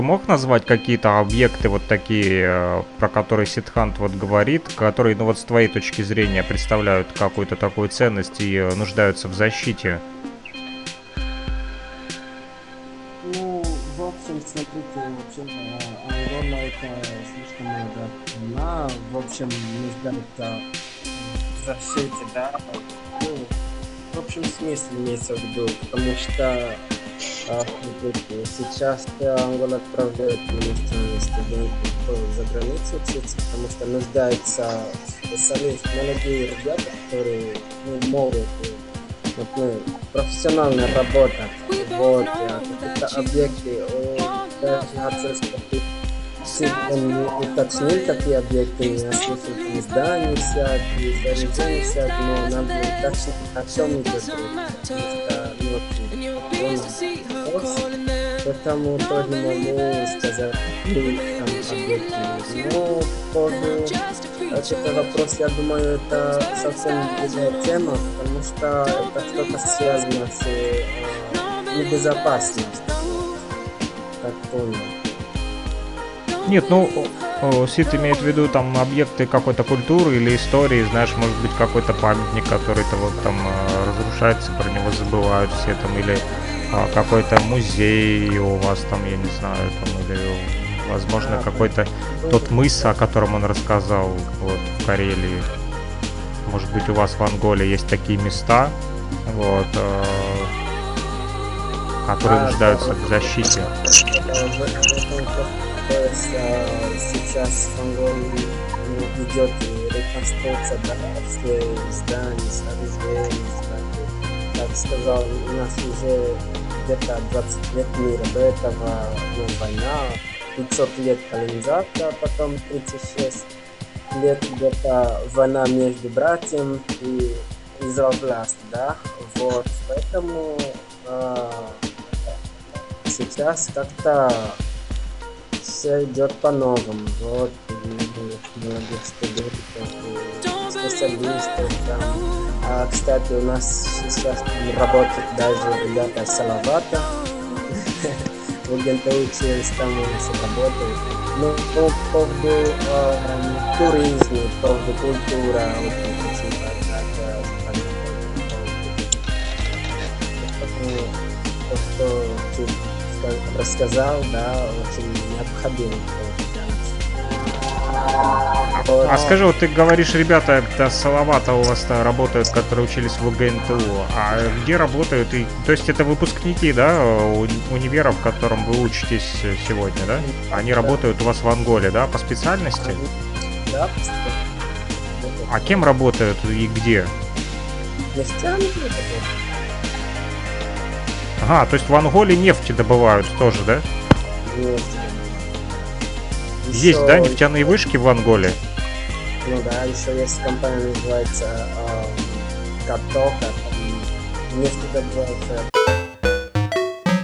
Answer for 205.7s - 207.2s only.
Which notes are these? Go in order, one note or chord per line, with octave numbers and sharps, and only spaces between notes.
A4 B4 B5
F2 C5 A5
C2 B4
G#2
F#4 E5
F3 F#3